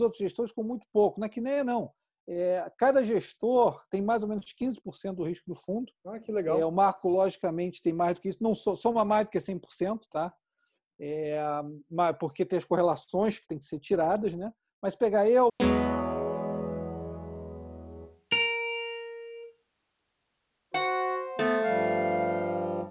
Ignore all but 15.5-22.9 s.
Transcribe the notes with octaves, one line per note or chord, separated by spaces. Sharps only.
E2 F#3 G#3 B3
A#4
F#4 C5 F#5
A3 B3
G2 F3 G3 F5